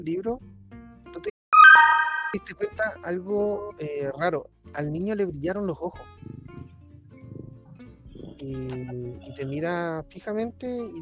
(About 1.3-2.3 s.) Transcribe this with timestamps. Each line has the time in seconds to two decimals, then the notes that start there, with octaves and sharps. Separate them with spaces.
1.53 D#6
1.64 G6
1.75 A#5